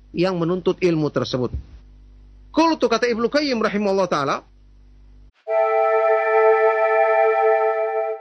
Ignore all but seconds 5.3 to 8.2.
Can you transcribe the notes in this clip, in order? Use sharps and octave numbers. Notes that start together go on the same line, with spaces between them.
A4 E5 G5